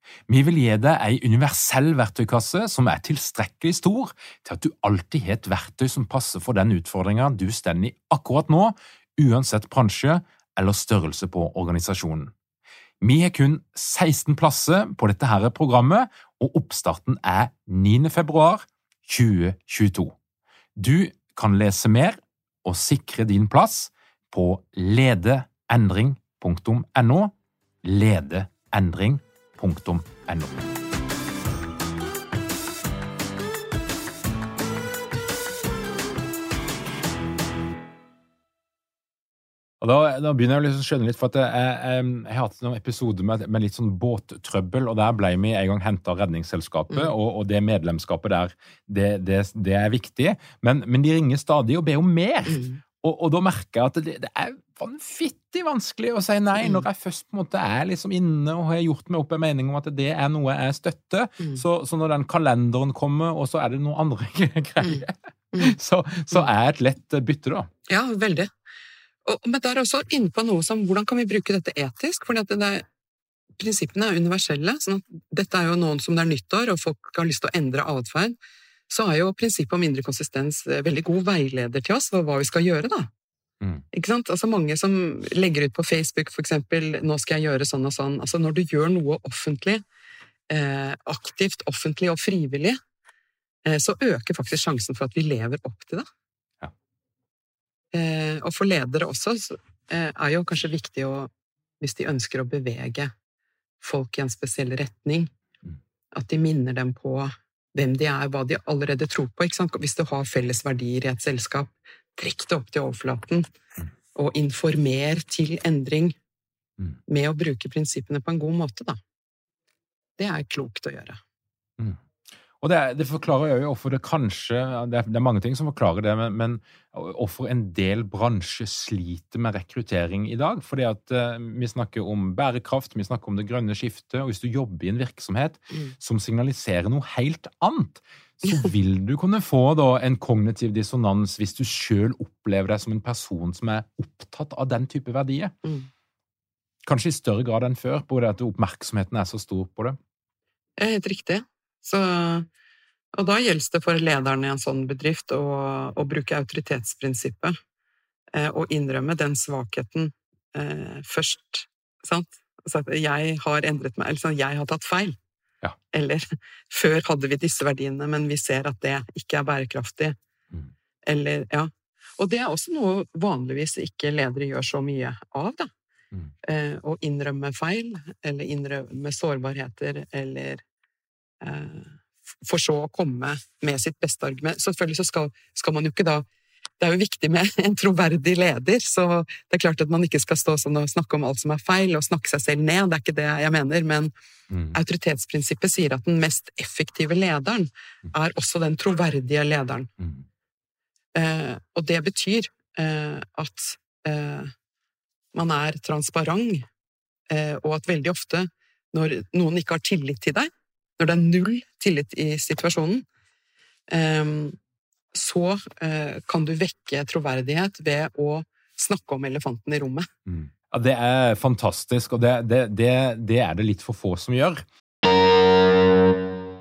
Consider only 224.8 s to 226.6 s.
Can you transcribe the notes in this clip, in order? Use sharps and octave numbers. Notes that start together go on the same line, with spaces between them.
F#2 A#4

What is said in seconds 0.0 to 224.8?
Vi vil gi deg ei universell verktøykasse som er tilstrekkelig stor til at du alltid har et verktøy som passer for den utfordringa du står i akkurat nå, uansett bransje eller størrelse på organisasjonen. Vi har kun 16 plasser på dette her programmet, og oppstarten er 9. februar 2022. Du kan lese mer og sikre din plass på ledeendring.no. Ledeendring.no .no. Og da, da, begynner jeg å liksom skjønne litt, for at jeg, jeg, jeg, har hatt noen episoder med, med, litt sånn båttrøbbel, og der ble vi en gang henta av Redningsselskapet, mm. og, og, det medlemskapet der, det, det, det er viktig. Men, men, de ringer stadig og ber om mer. Mm. Og, og, da merker jeg at det, det, er vanvittig vanskelig å si nei mm. når jeg først på en måte er liksom inne og har gjort meg opp en mening om at det er noe jeg støtter. Mm. Så, så, når den kalenderen kommer, og så er det noen andre greier, mm. mm. så, så, er et lett bytte, da. Ja, veldig. Og, men det er også inne på noe som hvordan kan vi bruke dette etisk? fordi at det er, Prinsippene er universelle. sånn at Dette er jo noen som det er nyttår, og folk har lyst til å endre atferd så er jo prinsippet om indre konsistens eh, veldig god veileder til oss for hva vi skal gjøre, da. Mm. Ikke sant? Altså Mange som legger ut på Facebook eksempel 'nå skal jeg gjøre sånn og sånn'. Altså Når du gjør noe offentlig, eh, aktivt, offentlig og frivillig, eh, så øker faktisk sjansen for at vi lever opp til det. Ja. Eh, og for ledere også så, eh, er jo kanskje viktig å, hvis de ønsker å bevege folk i en spesiell retning, mm. at de minner dem på hvem de er, hva de allerede tror på. Hvis du har felles verdier i et selskap, trekk det opp til overflaten, mm. og informer til endring mm. med å bruke prinsippene på en god måte, da. Det er klokt å gjøre. Og det, det, forklarer jo hvorfor det kanskje det er, det er, mange ting som forklarer det, men, men hvorfor en del bransjer sliter med rekruttering i dag. Fordi at uh, vi snakker om bærekraft, vi snakker om det grønne skiftet, og hvis du jobber i en virksomhet mm. som signaliserer noe helt annet, så vil du kunne få da, en kognitiv dissonans hvis du sjøl opplever deg som en person som er opptatt av den type verdier. Mm. Kanskje i større grad enn før, på det at oppmerksomheten er så stor på det. Helt riktig. Så, og da gjelder det for lederen i en sånn bedrift å, å bruke autoritetsprinsippet eh, og innrømme den svakheten eh, først. Sant? Altså at jeg har endret meg, eller sånn, jeg har tatt feil. Ja. Eller før hadde vi disse verdiene, men vi ser at det ikke er bærekraftig. Mm. Eller, ja. Og det er også noe vanligvis ikke ledere gjør så mye av, da. Mm. Eh, å innrømme feil, eller innrømme sårbarheter, eller for så å komme med sitt beste argument. Selvfølgelig så skal, skal man jo ikke da det er jo viktig med en troverdig leder, så det er klart at man ikke skal stå sånn og snakke om alt som er feil, og snakke seg selv ned, det er ikke det jeg mener, men Mm. autoritetsprinsippet sier at den mest effektive lederen er også den troverdige lederen. Mm. Eh, og det betyr eh, at eh, man er transparent, eh, og at veldig ofte når noen ikke har tillit til deg, når det er null tillit i situasjonen, eh, så eh, kan du vekke troverdighet ved å snakke om elefanten i rommet. Mm. Ja, det er fantastisk, og det, det, det, det er det litt for få som gjør.